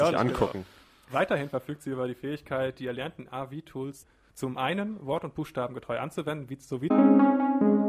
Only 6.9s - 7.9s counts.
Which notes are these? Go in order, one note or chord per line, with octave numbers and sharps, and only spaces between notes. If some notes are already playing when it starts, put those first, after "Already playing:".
Already playing: G#3 C4 D#4
C#4
C#4
C#4
G#3